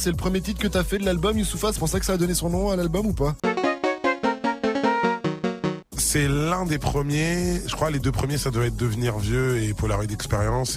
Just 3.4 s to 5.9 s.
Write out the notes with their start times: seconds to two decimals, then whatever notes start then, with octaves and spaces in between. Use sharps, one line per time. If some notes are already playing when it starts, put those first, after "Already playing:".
3.44 F#3 A#3 A4
3.57 F#4
3.64 C#4 F4 D#5
3.84 D#4 F#4 C#5
4.04 C#4 F4 C5
4.23 A3 C4 A#4
4.44 A#3 C#4 A#4
4.64 A3 C4 A4
4.76 C#4
4.84 A3 C4 A#4
5.03 F#3 A#3
5.24 D#3 F#3
5.44 F#3 A#3
5.64 D#3 F#3